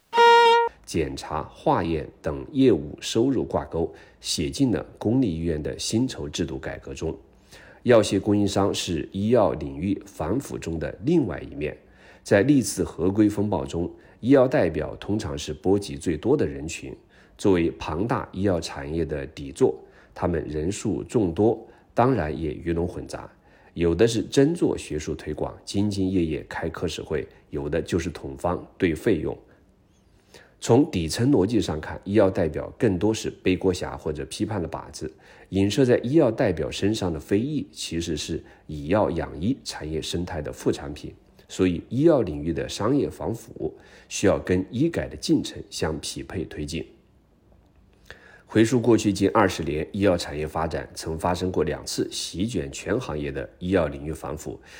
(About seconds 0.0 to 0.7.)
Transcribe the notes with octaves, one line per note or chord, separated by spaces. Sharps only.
A#4